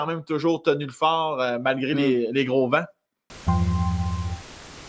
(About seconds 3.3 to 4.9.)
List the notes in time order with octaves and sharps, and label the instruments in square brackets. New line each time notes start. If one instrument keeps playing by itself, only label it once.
[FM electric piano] E2 G2 F3 G5 C6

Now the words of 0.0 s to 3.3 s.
même toujours tenu le fort euh, malgré les, les gros vents?